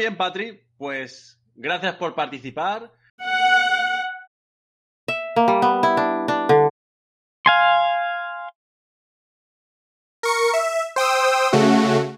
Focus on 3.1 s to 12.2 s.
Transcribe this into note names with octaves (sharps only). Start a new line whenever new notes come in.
F#5
E5
A#3
G3
B3
E4
D4
D4
D3
F5 G#5 C6
A#4 C#6 C#7
E5
C5 G5 D#6 E6
C#3 A3 F#4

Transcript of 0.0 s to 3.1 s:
bien, Patri, pues gracias por participar,